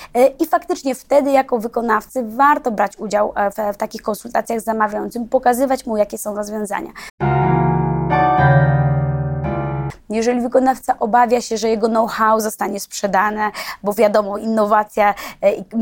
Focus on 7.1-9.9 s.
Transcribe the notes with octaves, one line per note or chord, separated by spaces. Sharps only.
C#2 F#4 F5 A#5
E3 A#3
D#4 D5 F#5 A5 C#6 D6
D#2 C#3 G5 B5 A#6
C#2 E4 D5